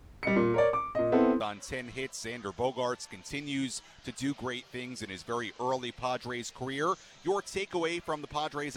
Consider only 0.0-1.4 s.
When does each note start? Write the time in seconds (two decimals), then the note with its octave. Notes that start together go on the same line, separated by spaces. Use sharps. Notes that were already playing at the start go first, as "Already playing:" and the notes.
0.23 G3 D#5 C#7
0.36 A#2
0.54 A#4 C#5 D5
0.73 D6
0.95 A#2 D#5
1.12 B3 C4 E4 A4